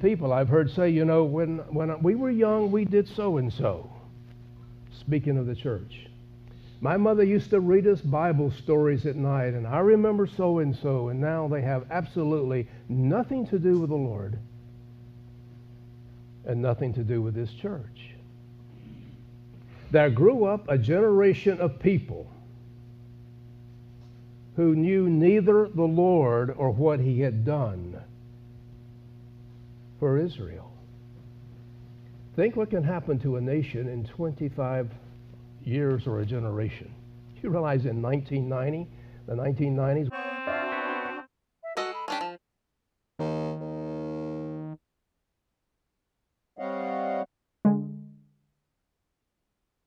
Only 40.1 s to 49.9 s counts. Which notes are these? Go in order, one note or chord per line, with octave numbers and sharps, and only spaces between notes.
B3 C4 C#5 C#6
D4 F4 F#4 D5 E5
B3 B4 C#5
E5
G#3 F#4 A4 D#5
B5
C#4 D4 G4 A5
F3
D#2 D#3
D#2
G3 C4 C#5 D#5 F5 F#5
D3 G#3